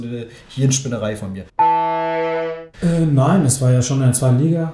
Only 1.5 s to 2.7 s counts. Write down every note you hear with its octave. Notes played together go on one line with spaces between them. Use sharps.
E3 A5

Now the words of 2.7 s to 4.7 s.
Äh, nein, es war ja schon in der zweiten Liga.